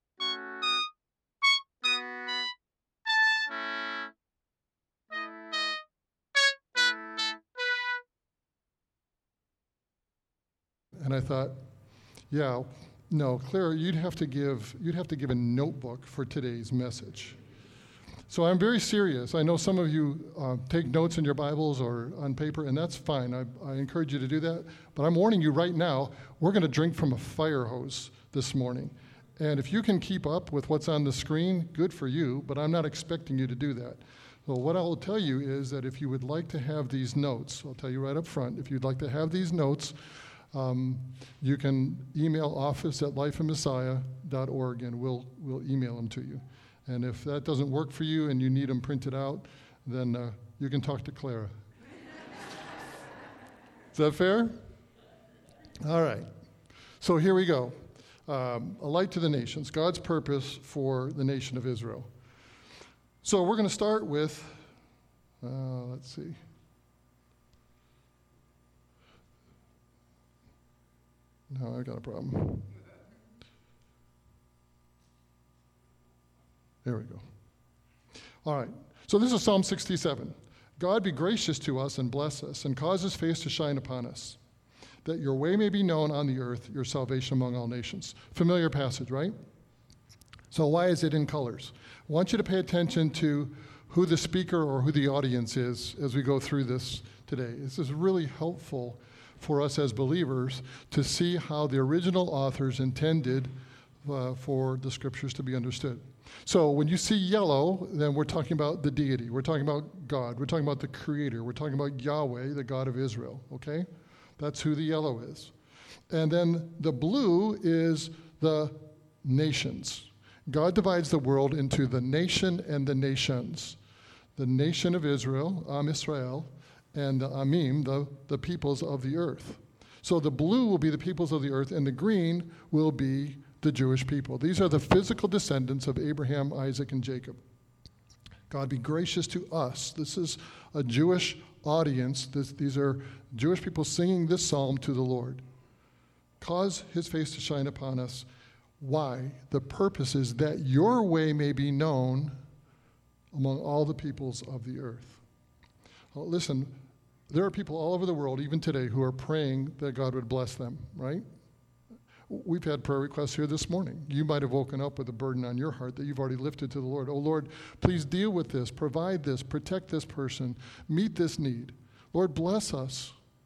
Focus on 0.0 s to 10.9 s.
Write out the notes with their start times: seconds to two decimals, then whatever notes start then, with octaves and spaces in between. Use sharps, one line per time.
0.19 A3 C#4 F#4 C#6
0.61 D#6
1.43 C#6
1.84 B3 F#4 D#6
2.25 B5
3.07 A5
3.48 A3 C#4 E4
5.12 A3 E4 D#5
5.52 D#5
6.35 C#5
6.76 A3 E4 B4
7.17 A4
7.58 B4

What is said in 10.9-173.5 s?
And I thought, Yeah, no, Claire, you'd have to give you'd have to give a notebook for today's message. So I'm very serious. I know some of you uh, take notes in your Bibles or on paper, and that's fine. I, I encourage you to do that. But I'm warning you right now, we're going to drink from a fire hose this morning. And if you can keep up with what's on the screen, good for you, but I'm not expecting you to do that. So, what I will tell you is that if you would like to have these notes, I'll tell you right up front, if you'd like to have these notes, um, you can email office at lifeinmessiah.org and we'll, we'll email them to you. And if that doesn't work for you and you need them printed out, then uh, you can talk to Clara. Is that fair? All right. So here we go. Um, a light to the nations, God's purpose for the nation of Israel. So we're going to start with, uh, let's see. No, I've got a problem. There we go. All right. So this is Psalm 67. God be gracious to us and bless us, and cause his face to shine upon us, that your way may be known on the earth, your salvation among all nations. Familiar passage, right? So, why is it in colors? I want you to pay attention to who the speaker or who the audience is as we go through this today. This is really helpful for us as believers to see how the original authors intended uh, for the scriptures to be understood. So when you see yellow, then we're talking about the deity. We're talking about God. We're talking about the creator. We're talking about Yahweh, the God of Israel, okay? That's who the yellow is. And then the blue is the nations. God divides the world into the nation and the nations. The nation of Israel, Am Israel, and the Amim, the, the peoples of the earth. So the blue will be the peoples of the earth, and the green will be the Jewish people. These are the physical descendants of Abraham, Isaac, and Jacob. God be gracious to us. This is a Jewish audience. This, these are Jewish people singing this psalm to the Lord. Cause his face to shine upon us. Why? The purpose is that your way may be known among all the peoples of the earth. Well, listen, there are people all over the world, even today, who are praying that God would bless them, right? We've had prayer requests here this morning. You might have woken up with a burden on your heart that you've already lifted to the Lord. Oh, Lord, please deal with this, provide this, protect this person, meet this need. Lord, bless us.